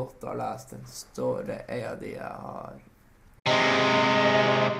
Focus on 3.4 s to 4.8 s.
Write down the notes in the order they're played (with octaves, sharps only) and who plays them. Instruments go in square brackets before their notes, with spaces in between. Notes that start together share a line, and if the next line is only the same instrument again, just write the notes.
[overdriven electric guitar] C3 G#3 [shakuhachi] D#5